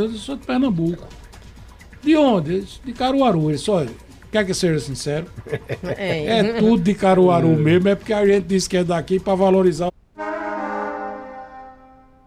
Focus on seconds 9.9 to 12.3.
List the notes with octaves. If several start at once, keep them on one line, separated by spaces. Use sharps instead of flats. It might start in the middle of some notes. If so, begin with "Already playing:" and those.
G#3 D#4
E4
D#4
C4 D4
C4